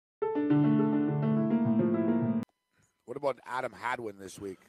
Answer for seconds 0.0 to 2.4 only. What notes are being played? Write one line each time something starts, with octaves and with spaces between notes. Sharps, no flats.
A4
D4
D3
A3
A4
D4
D3
A3
E4
A#3
A2
F3
E4
A#3
A2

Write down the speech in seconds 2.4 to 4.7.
what about Adam Hadwin this week?